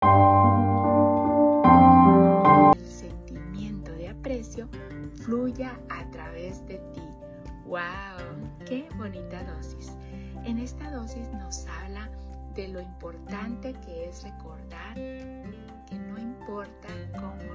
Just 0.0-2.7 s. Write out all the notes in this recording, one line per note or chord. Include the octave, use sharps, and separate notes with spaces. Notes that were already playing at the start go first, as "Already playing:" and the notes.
G2 G5 C6
A#3
D4
D4
F2 G5 C6
G3
D3 G5 C6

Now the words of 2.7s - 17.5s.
el sentimiento de aprecio fluya a través de ti. ¡Wow! ¡Qué bonita dosis! En esta dosis nos habla de lo importante que es recordar que no importa cómo